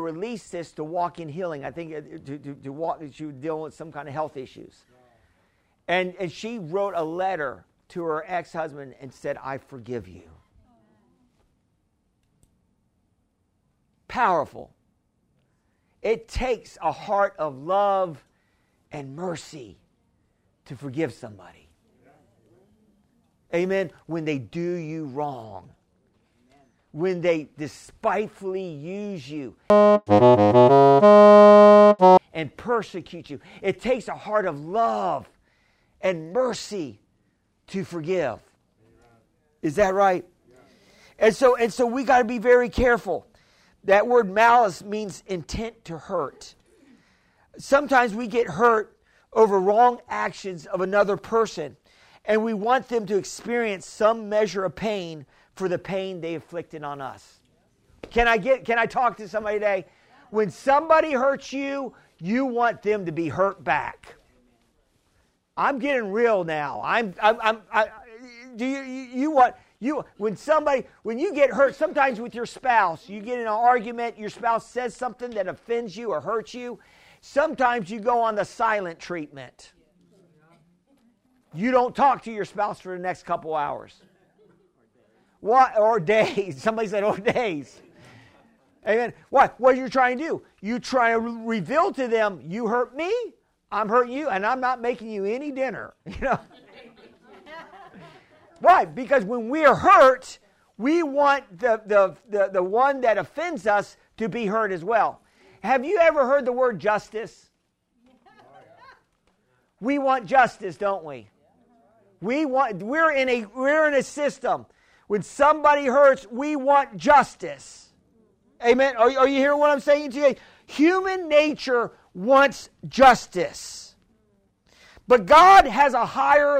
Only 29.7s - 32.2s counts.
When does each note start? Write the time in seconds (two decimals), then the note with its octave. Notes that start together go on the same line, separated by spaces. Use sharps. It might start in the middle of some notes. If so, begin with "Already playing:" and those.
Already playing: G#3
30.09 G#2
30.19 B2
30.36 G#2
30.52 B2
30.69 C#3
31.01 G#3
32.01 F#3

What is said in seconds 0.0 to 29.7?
release this to walk in healing. I think uh, to, to, to walk, she was dealing with some kind of health issues. And, and she wrote a letter to her ex husband and said, I forgive you. powerful. It takes a heart of love and mercy to forgive somebody. Amen. When they do you wrong, when they despitefully use you